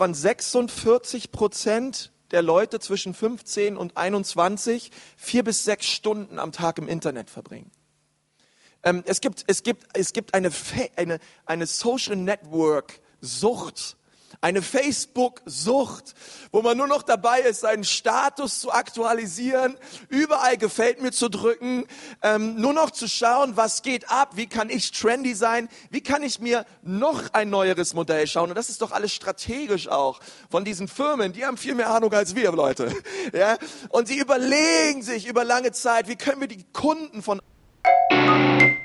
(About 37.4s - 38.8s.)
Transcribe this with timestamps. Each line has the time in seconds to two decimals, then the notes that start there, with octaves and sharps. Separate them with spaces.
37.85 C#5 F5 F#5
38.11 C3 D4 F#4
38.28 D#6
38.60 C7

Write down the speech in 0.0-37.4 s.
waren 46 Prozent der Leute zwischen 15 und 21 vier bis sechs Stunden am Tag im Internet verbringen. Ähm, es gibt, es gibt, es gibt eine, eine, eine Social Network Sucht eine Facebook-Sucht, wo man nur noch dabei ist, seinen Status zu aktualisieren, überall gefällt mir zu drücken, ähm, nur noch zu schauen, was geht ab, wie kann ich trendy sein, wie kann ich mir noch ein neueres Modell schauen. Und das ist doch alles strategisch auch von diesen Firmen, die haben viel mehr Ahnung als wir Leute. Ja? Und sie überlegen sich über lange Zeit, wie können wir die Kunden von